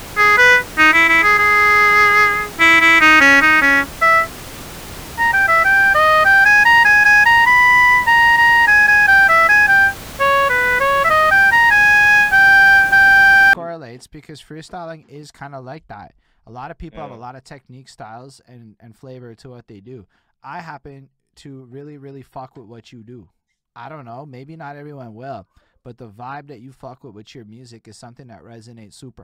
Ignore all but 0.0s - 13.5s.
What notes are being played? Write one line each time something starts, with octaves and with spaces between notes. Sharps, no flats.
G#4
B4
D#4
E4
E4
G#4
G#4
E4
E4
D#4
C#4
D#4
C#4
E5
A#5
G5
E5
G5
D#5
G5
G#5
A#5
G#5
G#5
A#5
B5
A#5
A#5
G#5
G#5
G5
E5
G#5
G5
C#5
B4
C#5
E5
D#5
G5
A#5
G#5
G5
G5